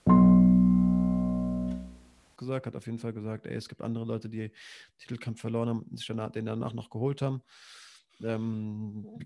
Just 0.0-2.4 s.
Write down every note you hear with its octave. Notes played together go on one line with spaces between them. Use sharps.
B1 C6